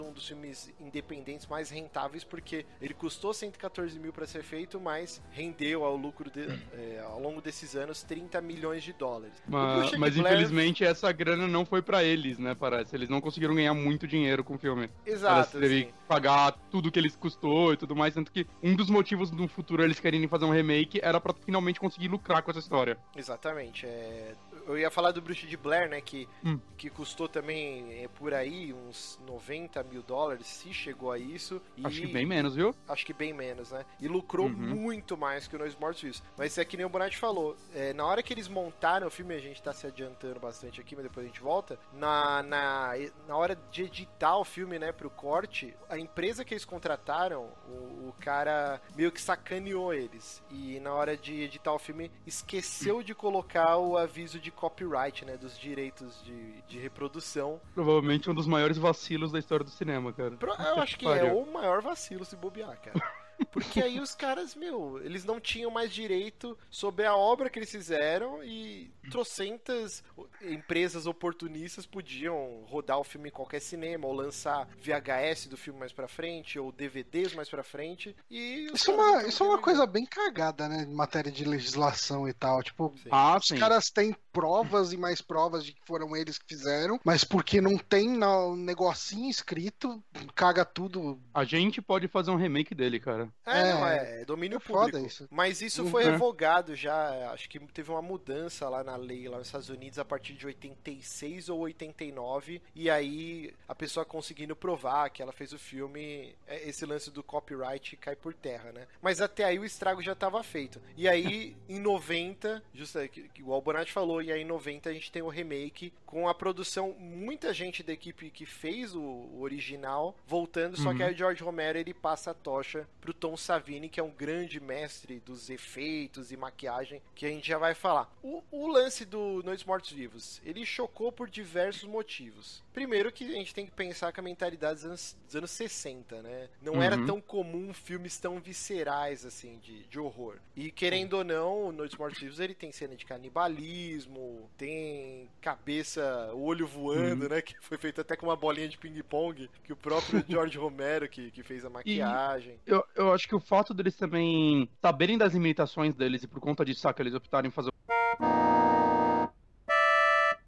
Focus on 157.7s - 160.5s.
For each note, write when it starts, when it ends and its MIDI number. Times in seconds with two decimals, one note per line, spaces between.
157.89 158.13 70
157.89 158.13 77
158.21 159.24 41
158.21 159.24 46
158.21 159.24 58
158.21 159.24 59
158.21 159.24 63
159.69 160.31 74
159.69 160.31 76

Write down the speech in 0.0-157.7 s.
um dos filmes independentes mais rentáveis, porque ele custou 114 mil para ser feito, mas rendeu ao lucro de- é, ao longo desses anos 30 milhões de dólares. Mas, mas Blair- infelizmente essa grana não foi pra eles, né? Parece. Eles não conseguiram ganhar muito dinheiro com o filme. Exato, Eles teve assim. que pagar tudo que eles custou e tudo mais. Tanto que um dos motivos no futuro eles querem fazer um remake era pra finalmente conseguir lucrar com essa história. Exatamente. é, Eu ia falar do Bruxa de Blair, né? Que, Hum. que custou também é, por aí uns 90 mil dólares, se chegou a isso. E Acho que bem menos, viu? acho que bem menos, né? E lucrou Uhum. muito mais que o Nós Mortos Vivos. Mas é que nem o Bonatti falou, é, na hora que eles montaram o filme, a gente tá se adiantando bastante aqui, mas depois a gente volta. Na, na, na hora de editar o filme, né, pro corte, a empresa que eles contrataram, o, o cara meio que sacaneou eles. E na hora de editar o filme, esqueceu de colocar o aviso de copyright, né, dos direitos de, de reprodução. Provavelmente um dos maiores vacilos da história do cinema, cara. Eu acho que é o maior vacilo se bobear, cara. Porque aí os caras, meu, eles não tinham mais direito sobre a obra que eles fizeram e trocentas empresas oportunistas podiam rodar o filme em qualquer cinema ou lançar VHS do filme mais pra frente ou DVDs mais pra frente e os Isso é uma, isso é uma coisa bem cagada, né? Em matéria de legislação e tal. Tipo, Sim. Ah, os sim. caras têm provas e mais provas de que foram eles que fizeram, mas porque não tem no negocinho escrito, caga tudo. A gente pode fazer um remake dele, cara. É, É, não, é, é domínio é público. isso. Mas isso Uhum. foi revogado já. Acho que teve uma mudança lá na lei, lá nos Estados Unidos, a partir de 86 ou 89. E aí a pessoa conseguindo provar que ela fez o filme, é, esse lance do copyright cai por terra, né? Mas até aí o estrago já estava feito. E aí, em 90, justo aí, que, que o Albonati falou, e aí em 90 a gente tem o remake com a produção, muita gente da equipe que fez o, original voltando, só Uhum. que aí o George Romero ele passa a tocha pro Tom Savini, que é um grande mestre dos efeitos e maquiagem, que a gente já vai falar. O, o lance do Noites Mortos Vivos, ele chocou por diversos motivos. Primeiro que a gente tem que pensar com a mentalidade dos anos, dos anos 60, né? Não era Uhum. tão comum filmes tão viscerais, assim, de, de horror. E querendo ou não, Noites Mortos Vivos, ele tem cena de canibalismo, tem cabeça, olho voando, né? Que foi feito até com uma bolinha de ping-pong, que o próprio George Romero que, que fez a maquiagem. Eu, eu acho que o fato deles também saberem das limitações deles e por conta disso, saca, eles optarem em fazer